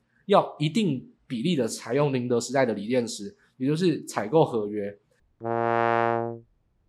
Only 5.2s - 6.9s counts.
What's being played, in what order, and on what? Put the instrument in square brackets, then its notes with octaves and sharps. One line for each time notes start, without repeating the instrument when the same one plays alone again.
[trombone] A#2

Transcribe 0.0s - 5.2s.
要一定比例的采用宁德时代的锂电池，也就是采购合约。